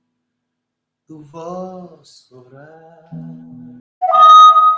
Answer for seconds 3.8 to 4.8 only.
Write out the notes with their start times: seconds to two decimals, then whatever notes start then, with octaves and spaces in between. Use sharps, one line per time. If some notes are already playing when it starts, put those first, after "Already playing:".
4.02 F#5
4.07 E5
4.12 D#6